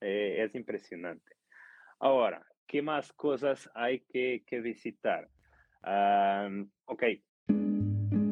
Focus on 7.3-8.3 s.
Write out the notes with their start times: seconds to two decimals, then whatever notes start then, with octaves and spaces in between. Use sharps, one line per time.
7.49 G#3 B3 D4
7.80 G#2
8.12 G#3 B3 D4